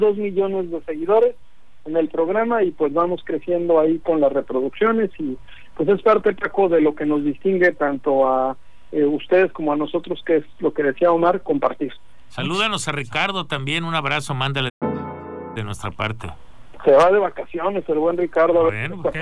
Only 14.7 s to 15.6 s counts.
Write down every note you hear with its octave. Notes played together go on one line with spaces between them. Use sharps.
F2 D3 G#3 B3 A4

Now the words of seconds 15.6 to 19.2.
de nuestra parte. Se va de vacaciones el buen Ricardo. Bueno, que